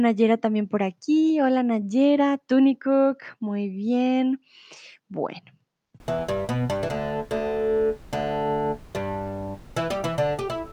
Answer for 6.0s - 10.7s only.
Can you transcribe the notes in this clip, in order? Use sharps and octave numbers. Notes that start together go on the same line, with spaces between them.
E2 E3
G2 G3
B2 B3
G2 G3
E3
D2 D3
D2 D3
D2 D3
G2 G3
E3 E4
G3 G4
E3 E4
D3 D4
G4
E4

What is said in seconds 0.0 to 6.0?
Nayera también por aquí. Hola Nayera, Tunicook, muy bien. Bueno,